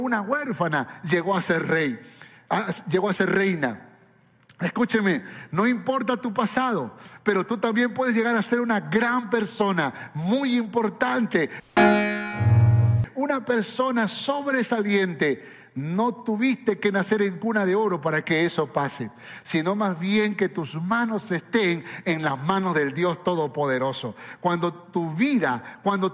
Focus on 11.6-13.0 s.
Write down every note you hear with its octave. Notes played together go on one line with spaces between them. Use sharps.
G#3 F4
G2 A#2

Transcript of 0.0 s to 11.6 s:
una huérfana, llegó a ser rey, llegó a ser reina. Escúcheme, no importa tu pasado, pero tú también puedes llegar a ser una gran persona, muy importante,